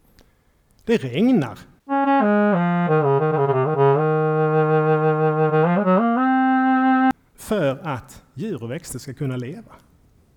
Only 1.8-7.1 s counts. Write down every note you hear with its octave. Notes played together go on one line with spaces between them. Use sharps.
C#4
C#4
G#3
F3
D#3
C#3
D#3
D#3
C#3
C#3
C3
D#3
C#3
D#3
D#3
F3
G#3
F#3
A#3
C4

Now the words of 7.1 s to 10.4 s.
för att djur och växter ska kunna leva.